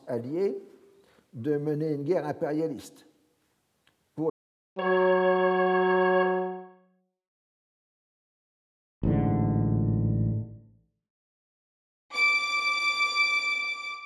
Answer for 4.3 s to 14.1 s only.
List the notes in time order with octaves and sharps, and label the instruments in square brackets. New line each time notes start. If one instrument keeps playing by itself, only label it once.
[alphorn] F#3 [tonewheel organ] C#5
[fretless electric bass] A1 G#2 D3
[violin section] D6 D7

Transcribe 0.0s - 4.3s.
alliées de mener une guerre impérialiste. Pour